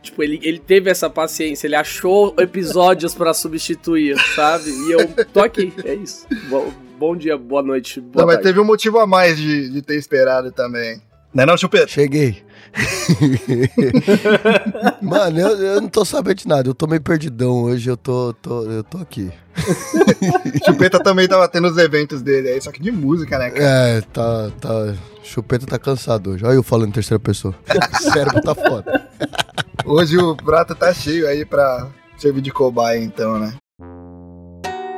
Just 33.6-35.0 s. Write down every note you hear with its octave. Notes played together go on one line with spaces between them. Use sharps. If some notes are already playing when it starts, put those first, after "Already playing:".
F2
D#2 F#4 A#5